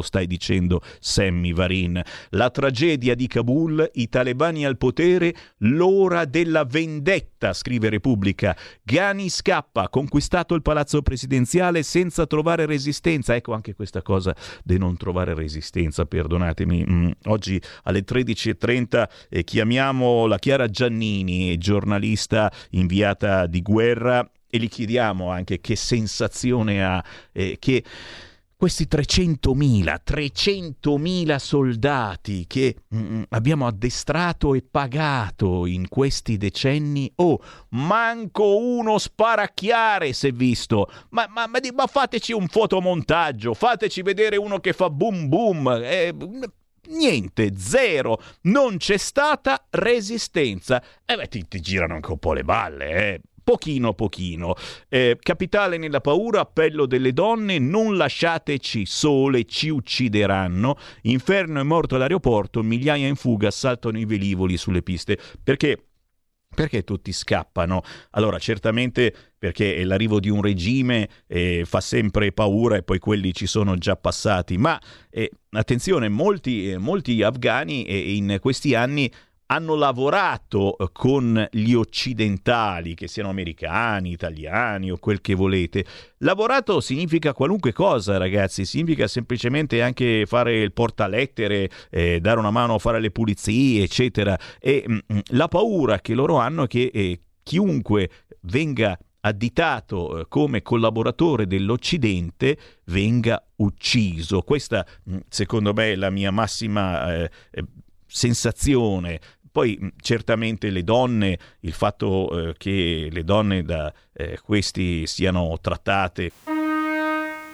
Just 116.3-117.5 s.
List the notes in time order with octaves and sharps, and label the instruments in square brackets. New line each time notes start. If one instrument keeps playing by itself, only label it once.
[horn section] D#4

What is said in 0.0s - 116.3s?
stai dicendo Sammy Varin? La tragedia di Kabul, i talebani al potere, l'ora della vendetta, scrive Repubblica. Ghani scappa, conquistato il palazzo presidenziale senza trovare resistenza. Ecco anche questa cosa di non trovare resistenza, perdonatemi. Mm, oggi alle 13.30 eh, chiamiamo la Chiara Giannini, giornalista inviata di guerra e gli chiediamo anche che sensazione ha, eh, che questi 300.000, 300.000 soldati che mm, mm, abbiamo addestrato e pagato in questi decenni, oh, manco uno sparacchiare si è visto, ma, ma, ma, ma, fateci un fotomontaggio, fateci vedere uno che fa boom boom, eh, niente, zero, non c'è stata resistenza. E eh beh, ti, ti girano anche un po' le balle, eh pochino pochino. Eh, capitale nella paura, appello delle donne, non lasciateci sole, ci uccideranno. Inferno è morto all'aeroporto, migliaia in fuga saltano i velivoli sulle piste. Perché? Perché tutti scappano? Allora, certamente perché l'arrivo di un regime eh, fa sempre paura e poi quelli ci sono già passati, ma eh, attenzione, molti, eh, molti afghani eh, in questi anni hanno lavorato eh, con gli occidentali, che siano americani, italiani o quel che volete. Lavorato significa qualunque cosa, ragazzi, significa semplicemente anche fare il portalettere, eh, dare una mano a fare le pulizie, eccetera. E mh, mm, mm, la paura che loro hanno è che eh, chiunque venga additato eh, come collaboratore dell'Occidente venga ucciso. Questa, mm, secondo me, è la mia massima eh, eh sensazione poi certamente le donne, il fatto eh, che le donne da eh, questi siano trattate